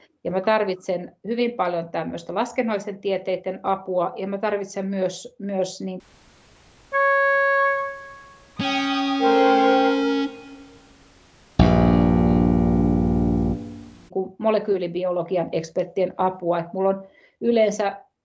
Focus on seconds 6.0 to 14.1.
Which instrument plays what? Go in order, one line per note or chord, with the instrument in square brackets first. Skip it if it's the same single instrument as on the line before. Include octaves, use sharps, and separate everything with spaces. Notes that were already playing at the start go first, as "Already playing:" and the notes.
[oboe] C#5
[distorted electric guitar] C#4 [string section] G5 D#6
[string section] A3 C5 [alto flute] A#4 [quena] G5
[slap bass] A#1 G2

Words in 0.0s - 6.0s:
ja mä tarvitsen hyvin paljon tämmöistä laskennallisen tieteiden apua ja mä tarvitsen myös, myös niin